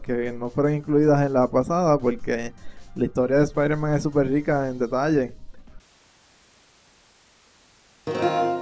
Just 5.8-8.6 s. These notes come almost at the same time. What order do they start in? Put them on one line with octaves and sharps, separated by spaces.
D#3 F#4 C4 D#4 F4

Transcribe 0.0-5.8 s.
que no fueron incluidas en la pasada, porque la historia de Spider-Man es súper rica en detalle.